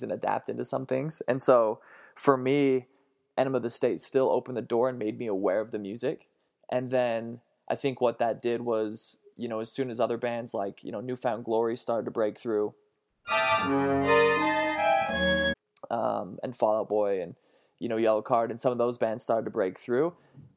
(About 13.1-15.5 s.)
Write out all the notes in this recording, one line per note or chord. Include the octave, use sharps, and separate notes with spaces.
E5 G5 A5 D6 D#6 F6
F#2 C#3
A#4 D5 A#5 C6 D#6 A6
D#4 D#5 A5 C7
E5 G5 G#5
D#2 F#3 C#5 G#6